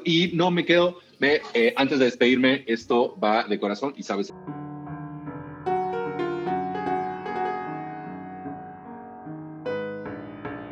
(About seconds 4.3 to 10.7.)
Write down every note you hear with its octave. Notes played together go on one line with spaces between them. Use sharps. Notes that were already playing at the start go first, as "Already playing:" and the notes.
Already playing: F1 D#2 F#3
D3
D#2
F1
F#3 F#4
A#4
D3
F4
F#2 F#4
G#4
G#1 F#4
A#3 G#4
F#4
G#4
D#3
F#2
G#1
A#3
D#3
G#2 B4
A#1
A#1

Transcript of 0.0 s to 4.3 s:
Y no me quedo, me, eh, antes de despedirme, esto va de corazón y sabes